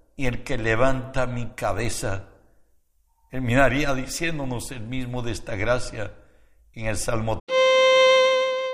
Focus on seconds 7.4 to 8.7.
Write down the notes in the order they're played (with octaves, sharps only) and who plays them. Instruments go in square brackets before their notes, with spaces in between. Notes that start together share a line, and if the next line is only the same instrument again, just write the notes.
[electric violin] C5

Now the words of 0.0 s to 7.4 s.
y el que levanta mi cabeza. Terminaría diciéndonos el mismo de esta gracia en el Salmo